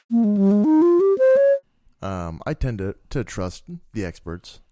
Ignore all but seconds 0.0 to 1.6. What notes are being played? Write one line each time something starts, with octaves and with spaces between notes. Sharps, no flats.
A#3
G#3
G3
G#3
D#4
F4
G4
C5
C#5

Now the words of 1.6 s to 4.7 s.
um, I tend to to trust the experts.